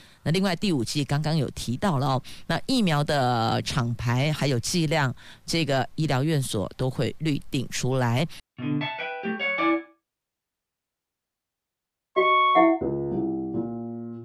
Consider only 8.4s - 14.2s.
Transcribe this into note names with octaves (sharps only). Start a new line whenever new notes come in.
B2 D3
E5 F#5 A5
B4 E5 G5
A3 G4
C#5 F#5
E4 D5 F#5 G#5
F#4 D#5 C#6
E4 E5 F#5
C#2
C2
A#2